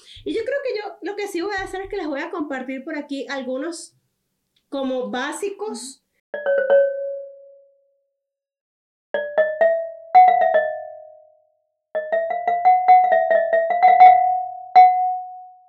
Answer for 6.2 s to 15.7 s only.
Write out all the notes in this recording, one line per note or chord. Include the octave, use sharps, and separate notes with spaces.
D5
C#5
C5
C#5
D5
D#5
E5
F#5
F5
E5
D#5
D#5
E5
F5
F5
F#5
F#5
F5
E5
E5
D#5
E5
F5
F#5
F5
F#5
F5
F#5